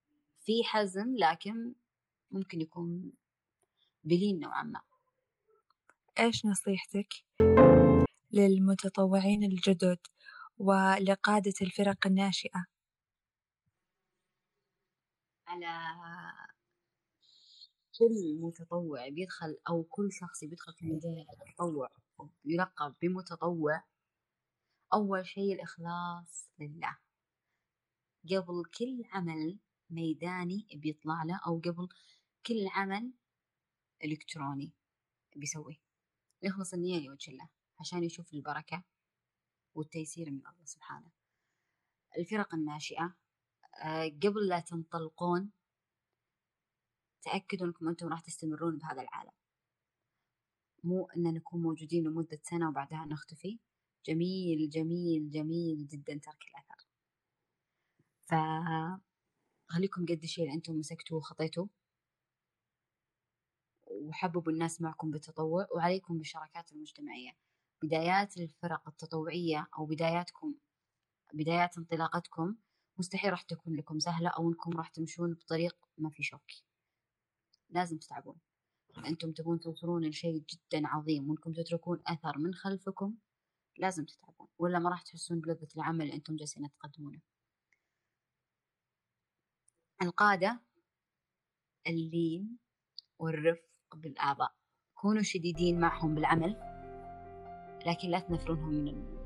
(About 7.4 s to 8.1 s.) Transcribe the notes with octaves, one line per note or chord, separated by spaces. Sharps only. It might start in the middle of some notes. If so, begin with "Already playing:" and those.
Already playing: F1 A4
E2 C#3 E3 C5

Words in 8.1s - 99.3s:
للمتطوعين الجدد ولقادة الفرق الناشئة؟ على كل متطوع بيدخل أو كل شخص بيدخل في مجال التطوع يلقب بمتطوع أول شيء الإخلاص لله. قبل كل عمل ميداني بيطلع له أو قبل كل عمل إلكتروني بيسويه يخلص النية لوجه الله عشان يشوف البركة والتيسير من الله سبحانه. الفرق الناشئة آه، قبل لا تنطلقون تأكدوا أنكم أنتم راح تستمرون بهذا العالم. مو أن نكون موجودين لمدة سنة وبعدها نختفي. جميل جميل جميل جدا ترك الأثر فخليكم قد الشيء اللي أنتم مسكتوه وخطيتوه. وحببوا الناس معكم بالتطوع وعليكم بالشراكات المجتمعية. بدايات الفرق التطوعية أو بداياتكم بدايات انطلاقتكم مستحيل راح تكون لكم سهلة أو أنكم راح تمشون بطريق ما في شوك لازم تتعبون. أنتم تبون توصلون لشيء جدا عظيم وأنكم تتركون أثر من خلفكم لازم تتعبون. ولا ما راح تحسون بلذة العمل اللي أنتم جالسين تقدمونه. القادة اللين والرفق بالأعضاء كونوا شديدين معهم بالعمل لكن لا تنفرونهم من